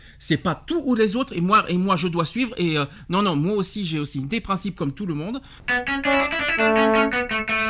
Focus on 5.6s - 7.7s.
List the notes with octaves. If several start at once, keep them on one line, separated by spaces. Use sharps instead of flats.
B3
C#4
C#4 D4
E4
D4
E4
D4
E4
A3 D4
C#4
C#4
B3
A3
A3